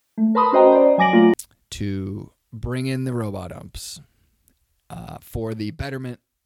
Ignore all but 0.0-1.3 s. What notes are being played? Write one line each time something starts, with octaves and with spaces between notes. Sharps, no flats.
A3
A#4 B4 A5 B5 C6 D#6
C#4 F#4 C5 D#5 G5 A#5
C5 D5
F#3 G#5 D6 A#6 D7 F#7
A3 A#3 F4